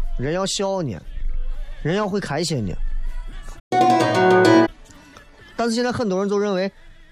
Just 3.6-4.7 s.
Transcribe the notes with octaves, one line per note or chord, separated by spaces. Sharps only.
F#4
F4
E4
A2 D#4
F#3
A2
A#2 E4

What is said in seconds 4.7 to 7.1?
但是现在很多人就认为，